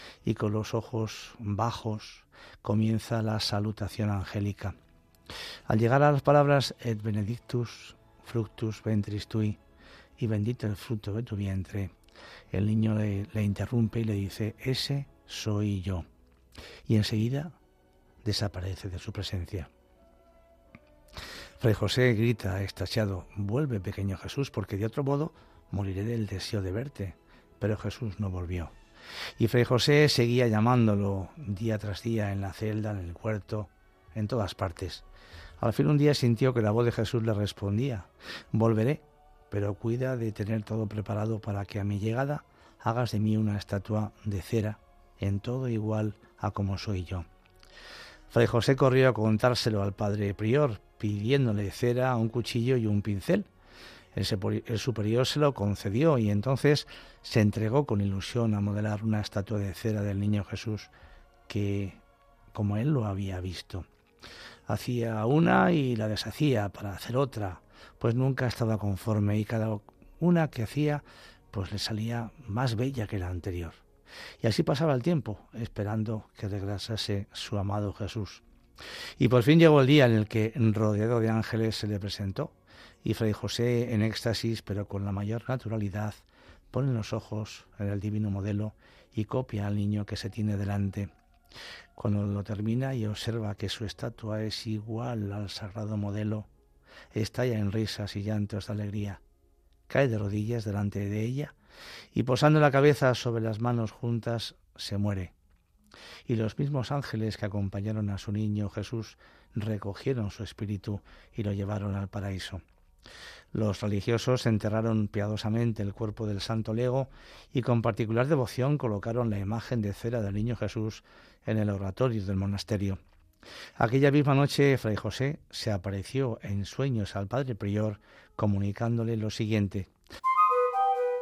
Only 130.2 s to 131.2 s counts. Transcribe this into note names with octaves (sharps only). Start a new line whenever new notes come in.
C6
D#6
B4
G5
B4